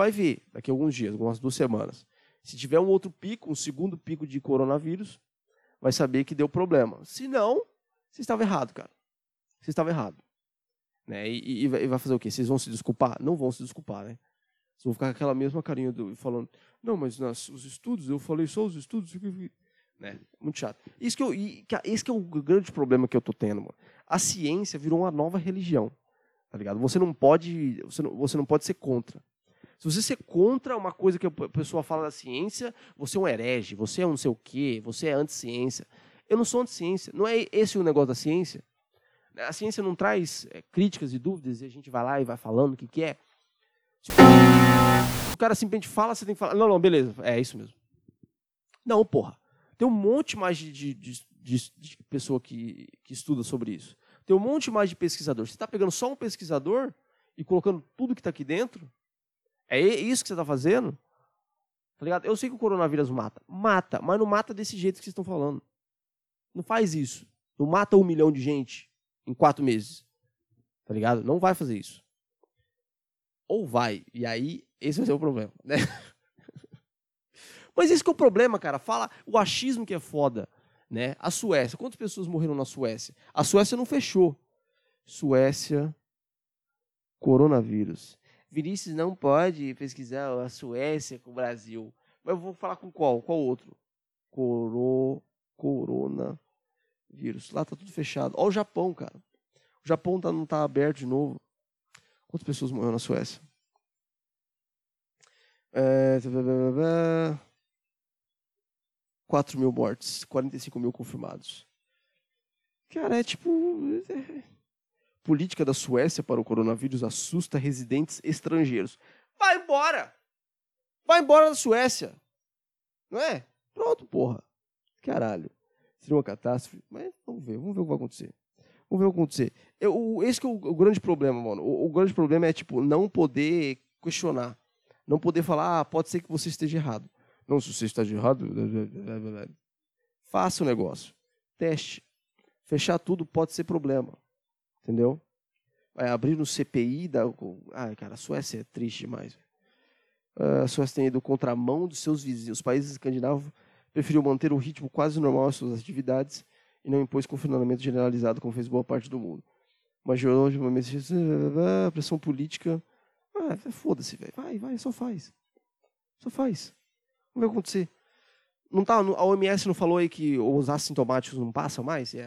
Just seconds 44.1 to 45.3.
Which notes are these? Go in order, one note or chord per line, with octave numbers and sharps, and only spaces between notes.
B2 F#3 C4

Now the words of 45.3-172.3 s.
o cara simplesmente fala, você tem que falar. Não, não, beleza, é isso mesmo. Não, porra. Tem um monte mais de, de, de, de pessoa que, que estuda sobre isso. Tem um monte mais de pesquisador. Você está pegando só um pesquisador e colocando tudo que está aqui dentro? É isso que você está fazendo? Tá ligado? Eu sei que o coronavírus mata. Mata, mas não mata desse jeito que vocês estão falando. Não faz isso. Não mata um milhão de gente em quatro meses. Tá ligado? Não vai fazer isso. Ou vai. E aí, esse vai ser o problema, né? Mas esse que é o problema, cara. Fala o achismo que é foda, né? A Suécia. Quantas pessoas morreram na Suécia? A Suécia não fechou. Suécia coronavírus. Vinícius não pode pesquisar a Suécia com o Brasil. Mas eu vou falar com qual? Qual outro? Coro... Coronavírus. Lá tá tudo fechado. Olha o Japão, cara. O Japão tá, não tá aberto de novo. Quantas pessoas morreram na Suécia? É... 4 mil mortes, 45 mil confirmados. Cara, é tipo. É... Política da Suécia para o coronavírus assusta residentes estrangeiros. Vai embora! Vai embora da Suécia! Não é? Pronto, porra. Caralho. Seria uma catástrofe. Mas vamos ver, vamos ver o que vai acontecer. Vamos ver o que vai acontecer. Eu, esse que é o, o grande problema, mano. O, o, grande problema é, tipo, não poder questionar. Não poder falar, ah, pode ser que você esteja errado. Não, se você está errado. Faça o negócio. Teste. Fechar tudo pode ser problema. Entendeu? Vai abrir no CPI da. Ah, cara, a Suécia é triste demais. A Suécia tem ido contramão dos seus vizinhos. Os países escandinavos preferiu manter um ritmo quase normal às suas atividades e não impôs confinamento generalizado, como fez boa parte do mundo. Mas uma pressão política. Ah, foda-se, velho. Vai, vai, só faz. Só faz. Não vai acontecer. Não tá, a OMS não falou aí que os assintomáticos não passam mais? É,